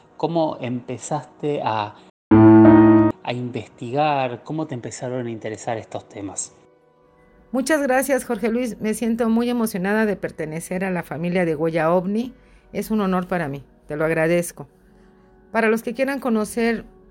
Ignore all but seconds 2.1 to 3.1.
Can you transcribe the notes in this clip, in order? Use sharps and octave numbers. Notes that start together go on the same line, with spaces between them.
A2
D#4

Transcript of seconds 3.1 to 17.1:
investigar, cómo te empezaron a interesar estos temas. Muchas gracias, Jorge Luis. Me siento muy emocionada de pertenecer a la familia de Huella OVNI. Es un honor para mí. Te lo agradezco. Para los que quieran conocer